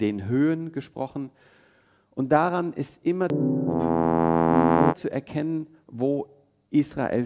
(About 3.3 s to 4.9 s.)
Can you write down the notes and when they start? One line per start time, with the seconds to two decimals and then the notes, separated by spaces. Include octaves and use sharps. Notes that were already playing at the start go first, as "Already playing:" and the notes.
Already playing: D3 E3 F#3
3.39 C3
3.67 E2
4.49 C3
4.77 D3